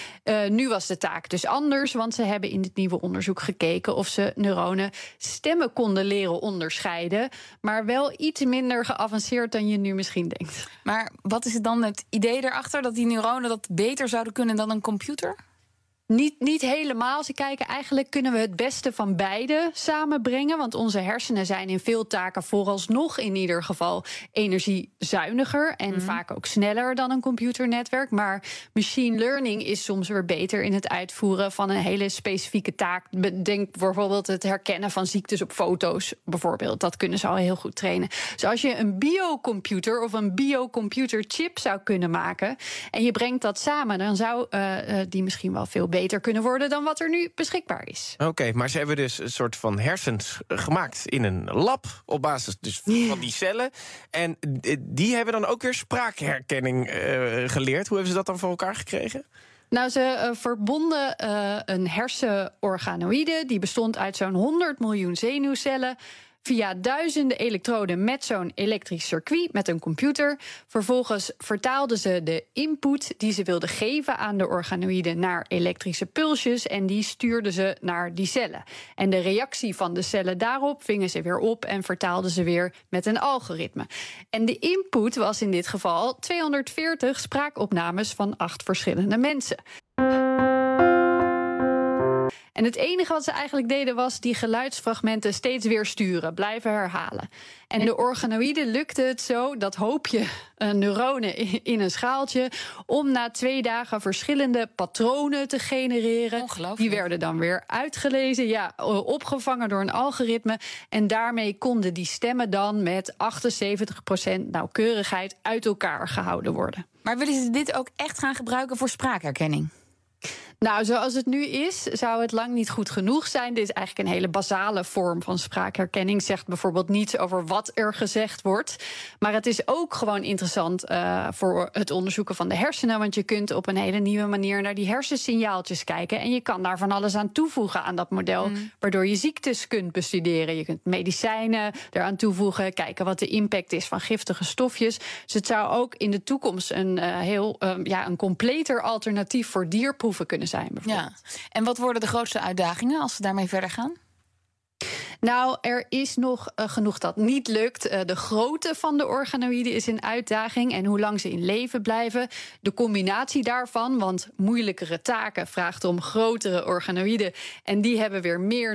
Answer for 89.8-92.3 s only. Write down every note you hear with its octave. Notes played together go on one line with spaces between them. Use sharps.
C4
C4
F4
F4
C4
C3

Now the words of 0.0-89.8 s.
Uh, nu was de taak dus anders, want ze hebben in dit nieuwe onderzoek gekeken of ze neuronen stemmen konden leren onderscheiden, maar wel iets minder geavanceerd dan je nu misschien denkt. Maar wat is dan het idee erachter dat die neuronen dat beter zouden kunnen dan een computer? Niet, niet helemaal. Ze kijken eigenlijk kunnen we het beste van beide samenbrengen. Want onze hersenen zijn in veel taken vooralsnog in ieder geval energiezuiniger. En mm. vaak ook sneller dan een computernetwerk. Maar machine learning is soms weer beter in het uitvoeren van een hele specifieke taak. Denk bijvoorbeeld het herkennen van ziektes op foto's. Bijvoorbeeld. Dat kunnen ze al heel goed trainen. Dus als je een biocomputer of een biocomputerchip zou kunnen maken. En je brengt dat samen, dan zou uh, die misschien wel veel beter beter kunnen worden dan wat er nu beschikbaar is. Oké, okay, maar ze hebben dus een soort van hersens gemaakt in een lab op basis dus van die cellen. En die hebben dan ook weer spraakherkenning uh, geleerd. Hoe hebben ze dat dan voor elkaar gekregen? Nou, ze uh, verbonden uh, een hersenorganoïde. Die bestond uit zo'n 100 miljoen zenuwcellen via duizenden elektroden met zo'n elektrisch circuit, met een computer. Vervolgens vertaalden ze de input die ze wilden geven aan de organoïden naar elektrische pulsjes en die stuurden ze naar die cellen. En de reactie van de cellen daarop vingen ze weer op en vertaalden ze weer met een algoritme. En de input was in dit geval 240 spraakopnames van acht verschillende mensen.